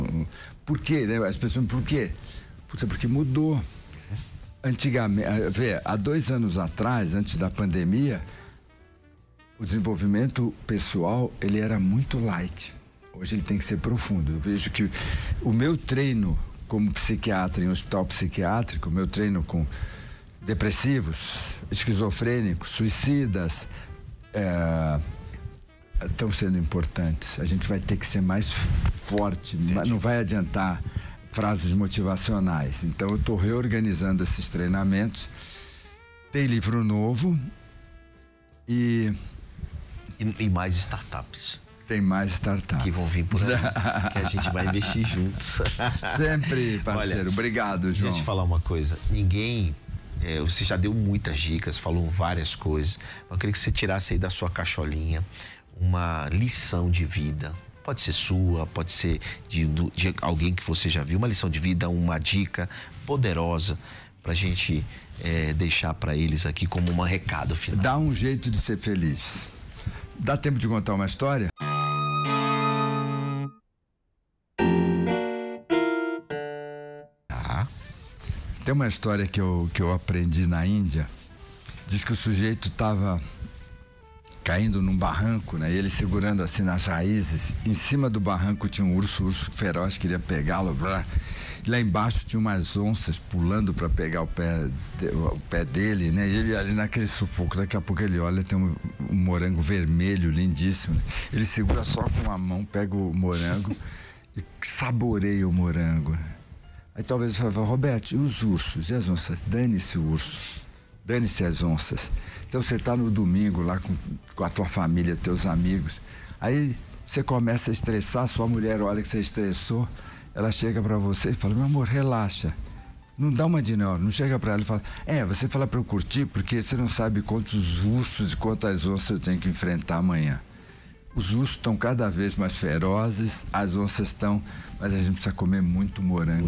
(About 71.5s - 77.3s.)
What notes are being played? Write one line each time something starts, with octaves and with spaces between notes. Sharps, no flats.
D2 D#6
C#3 A3
A1 F2 G4 G5 A5 A#5
A#3 D4 F#4
E4 F4 A#4 F5
D3